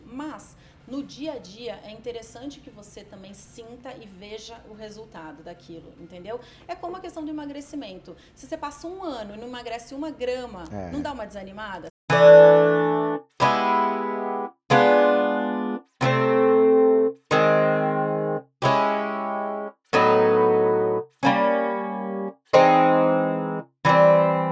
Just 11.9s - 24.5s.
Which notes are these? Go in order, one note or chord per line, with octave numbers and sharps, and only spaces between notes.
E3 A3 D4
G#3 B3 E4 G4
G#3 B3 D4 F4
C3 F3 A3 C4
D#3 G#3 C4
G#3 C#4 E4 G4
A2 F#3 B3 D#4
G3 A#3 C#4
E3 G#3 C4 D#4
E3 G3 C4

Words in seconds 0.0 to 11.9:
Mas no dia a dia é interessante que você também sinta e veja o resultado daquilo, entendeu? É como a questão do emagrecimento. Se você passa um ano e não emagrece uma grama, É. não dá uma desanimada?